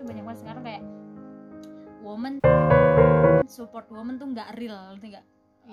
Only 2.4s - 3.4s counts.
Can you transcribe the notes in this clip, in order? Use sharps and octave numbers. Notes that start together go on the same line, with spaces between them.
D#2 C5 D5
D#2 B4 C#5
D#2 A#4 C5
E3 B4 C#5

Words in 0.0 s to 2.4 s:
banyak banget. Sekarang kayak woman